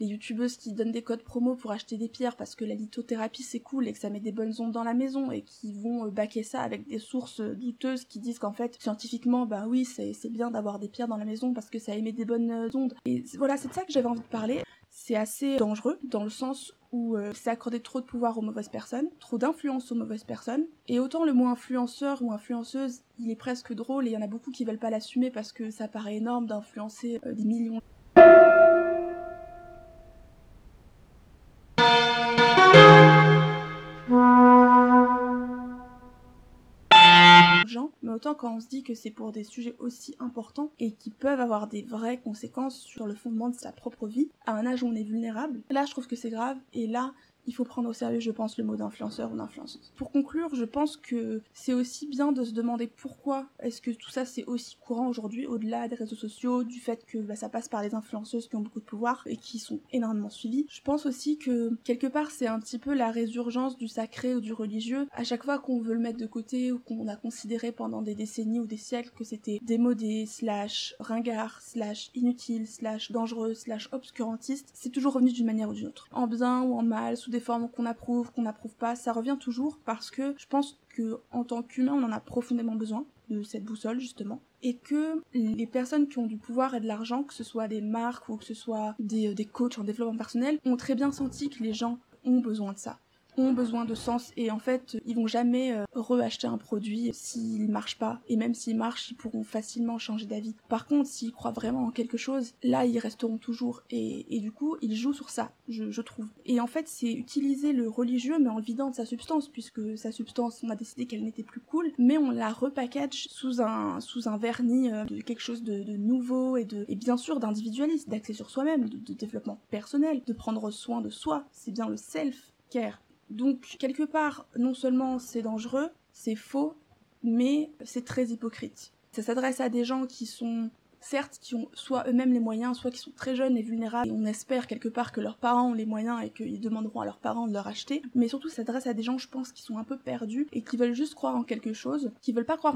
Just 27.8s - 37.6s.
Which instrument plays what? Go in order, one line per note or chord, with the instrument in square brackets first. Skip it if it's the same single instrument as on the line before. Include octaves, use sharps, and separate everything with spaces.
[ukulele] F4 E5
[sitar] A#3
A#3
F#4
D#3 G#4 C5
[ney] B3
[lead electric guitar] F3 A5